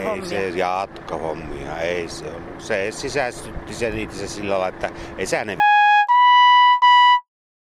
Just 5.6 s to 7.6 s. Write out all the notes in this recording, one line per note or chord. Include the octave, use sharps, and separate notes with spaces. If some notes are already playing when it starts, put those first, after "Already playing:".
Already playing: G#5
B5
B5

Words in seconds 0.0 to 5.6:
hommia? se jatko hommia, ei se ollut. Se sisäistytti sen itse sillä lailla, että ei se hänen